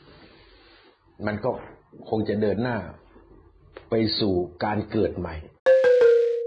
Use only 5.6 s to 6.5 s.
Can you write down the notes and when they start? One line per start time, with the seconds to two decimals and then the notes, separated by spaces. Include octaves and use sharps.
5.66 C5
5.84 B4
6.01 A#4